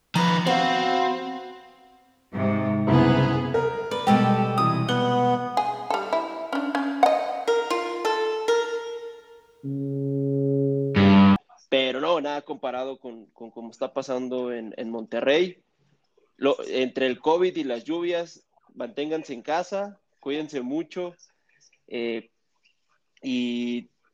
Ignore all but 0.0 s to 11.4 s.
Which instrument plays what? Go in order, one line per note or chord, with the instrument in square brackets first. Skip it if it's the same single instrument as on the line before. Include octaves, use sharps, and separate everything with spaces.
[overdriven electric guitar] D#3 B4 [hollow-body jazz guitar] F3 [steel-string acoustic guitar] A#5
[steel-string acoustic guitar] B3 F#4 [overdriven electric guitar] C4 [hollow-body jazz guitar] C5 F5
[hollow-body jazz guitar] F5
[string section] G#2 C3
[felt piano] F#1 C2 [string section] B3 G#4
[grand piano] A#4
[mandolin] B4 [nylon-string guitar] D5
[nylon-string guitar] B2 G3 G#3 [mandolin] G4 A4 [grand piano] B4
[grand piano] C3 E3 [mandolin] D#6
[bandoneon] B3 [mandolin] F#5 [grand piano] G7
[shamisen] G#4
G3 A4
E4
C#4 D4
C#4
D#5 F#5
[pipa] A#4
F4
A4
A#4
[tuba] C#3
[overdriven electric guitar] G2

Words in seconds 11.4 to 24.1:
Pero no, nada comparado con, con cómo está pasando en, en Monterrey entre el COVID y las lluvias, manténganse en casa, cuídense mucho eh, y